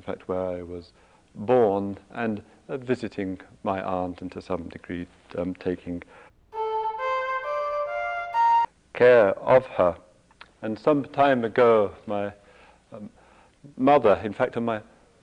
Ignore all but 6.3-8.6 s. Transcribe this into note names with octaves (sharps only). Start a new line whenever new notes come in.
A4
C5
D5
F5
A#5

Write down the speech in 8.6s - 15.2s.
care of her. And some time ago, my um, mother, in fact, on my